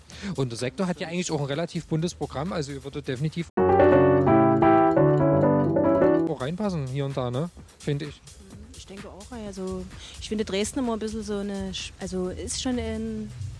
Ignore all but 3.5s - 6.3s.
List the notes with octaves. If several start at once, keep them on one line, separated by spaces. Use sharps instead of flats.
F#2 F#4
G4
D4 F#4
C#3 D4 F#4
A2 E4 G4
E3 E4 G4
D3 D4 F#4
C#4 E4
G2
B3 D4
E3
D4
C#4 E4
E4
E3 D4 F#4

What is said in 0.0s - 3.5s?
Und der Sektor hat ja eigentlich auch ein relativ buntes Programm, also ihr würdet definitiv